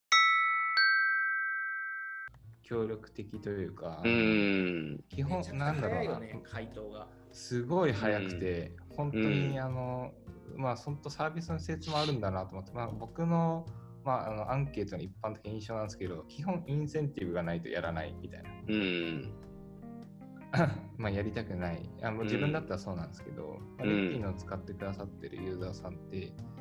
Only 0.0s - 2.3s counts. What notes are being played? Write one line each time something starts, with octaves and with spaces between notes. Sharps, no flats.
E6 B6 C#7
G6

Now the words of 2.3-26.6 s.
協力的というか、うん。基本なんだろうな、ね、回答が。すごい早くて、本当に、うんあの、まあ、本当サービスの施設もあるんだなと思って、まあ、僕の,、まあ、あのアンケートの一般的な印象なんですけど、基本インセンティブがないとやらないみたいな。うん。まあやりたくない。あもう自分だったらそうなんですけど、まあうんレッティのを使ってくださってるユーザーさんって、